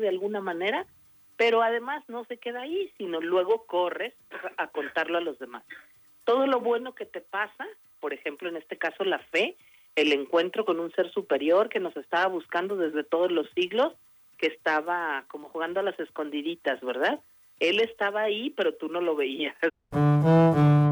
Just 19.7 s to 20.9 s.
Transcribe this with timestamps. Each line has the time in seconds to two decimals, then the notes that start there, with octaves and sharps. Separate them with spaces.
19.93 D3
20.24 E3
20.55 D3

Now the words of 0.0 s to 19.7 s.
de alguna manera pero además no se queda ahí, sino luego corres a contarlo a los demás. Todo lo bueno que te pasa, por ejemplo, en este caso la fe, el encuentro con un ser superior que nos estaba buscando desde todos los siglos, que estaba como jugando a las escondiditas, ¿verdad? Él estaba ahí, pero tú no lo veías,